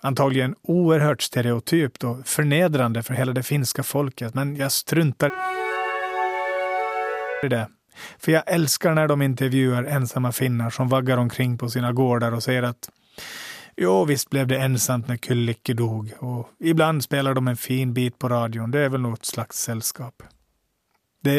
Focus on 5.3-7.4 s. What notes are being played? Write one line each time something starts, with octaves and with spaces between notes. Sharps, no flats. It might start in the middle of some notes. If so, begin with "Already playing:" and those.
Already playing: F#4
F#5
A4
C#5
F#4
F#5
A4
C#5
F#4
F#5
A4
C#5
B4
B4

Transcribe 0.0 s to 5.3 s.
antagligen oerhört stereotypt och förnedrande för hela det finska folket, men jag struntar